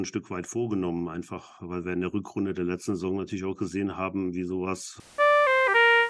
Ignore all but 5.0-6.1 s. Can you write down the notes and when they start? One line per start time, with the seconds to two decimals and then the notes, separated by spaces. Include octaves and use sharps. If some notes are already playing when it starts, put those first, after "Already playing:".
5.19 D5
5.47 C5
5.68 G4
5.74 A#4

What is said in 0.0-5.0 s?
Stück weit vorgenommen, einfach weil wir in der Rückrunde der letzten Saison natürlich auch gesehen haben, wie sowas